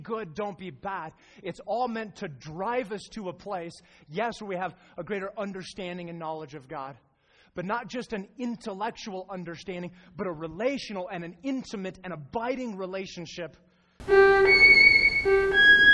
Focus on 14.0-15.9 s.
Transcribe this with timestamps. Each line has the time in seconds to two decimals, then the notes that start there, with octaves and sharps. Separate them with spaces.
14.10 G4
14.48 C#7
15.25 G4
15.55 G#6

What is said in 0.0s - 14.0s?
good, don't be bad. It's all meant to drive us to a place, yes, where we have a greater understanding and knowledge of God. But not just an intellectual understanding, but a relational and an intimate and abiding relationship